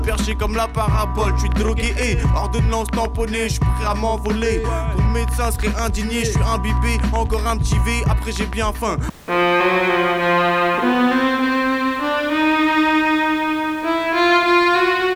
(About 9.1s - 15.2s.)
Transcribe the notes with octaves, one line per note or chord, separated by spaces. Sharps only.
F3
F#3
F3
F3
B3
C4
C4
D4
D#4
E4
F4
F4
F#4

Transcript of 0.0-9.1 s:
Perché comme la parabole, j'suis drogué et ordonnance tamponnée, j'suis prêt à m'envoler. Ton médecin serait indigné, j'suis imbibé. Encore un petit V, après j'ai bien faim.